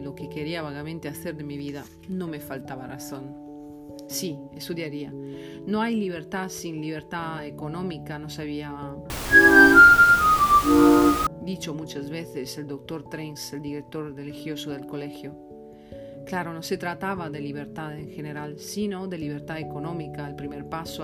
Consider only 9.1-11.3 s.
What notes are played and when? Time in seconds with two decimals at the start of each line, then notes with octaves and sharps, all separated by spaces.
9.29 C#4 E4 G4 G#6
9.51 G6
9.74 F6
9.96 F6
10.17 D#6
10.40 D6
10.62 D4 F4 A#4 D#6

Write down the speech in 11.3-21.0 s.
dicho muchas veces el doctor Trenz, el director religioso del colegio. Claro, no se trataba de libertad en general, sino de libertad económica, el primer paso